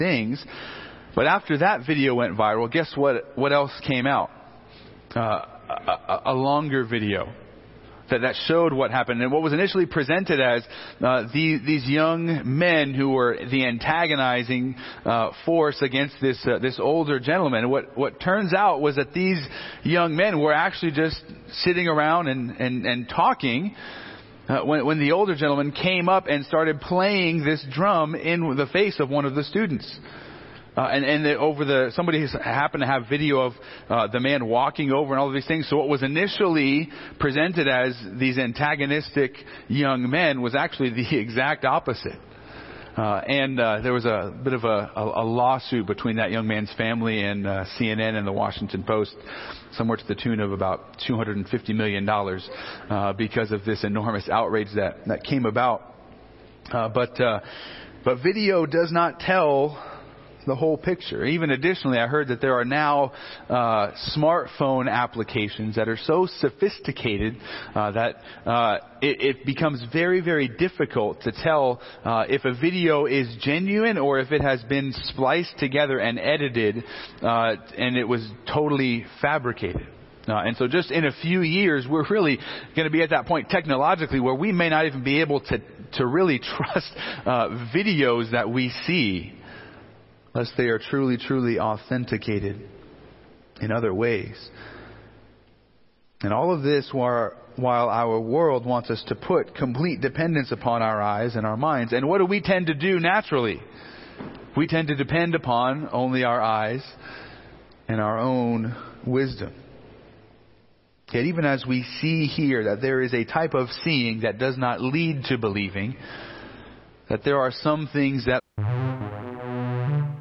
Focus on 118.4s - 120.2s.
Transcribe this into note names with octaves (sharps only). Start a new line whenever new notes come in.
G#2
B2
C3
G#2
G#2
B2
B2
D3